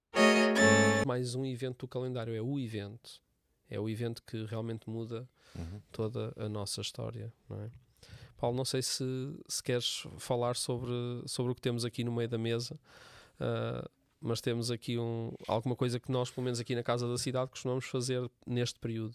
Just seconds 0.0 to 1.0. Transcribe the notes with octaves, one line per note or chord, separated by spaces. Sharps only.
A3 F#4 G#4 A#4 C#5 D#5
G#2 A3 C#4 A6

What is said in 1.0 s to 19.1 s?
mais um evento do calendário, é o evento. É o evento que realmente muda uhum. toda a nossa história, não é? Paulo, não sei se, se queres falar sobre, sobre o que temos aqui no meio da mesa, uh, mas temos aqui um, alguma coisa que nós, pelo menos aqui na Casa da Cidade, costumamos fazer neste período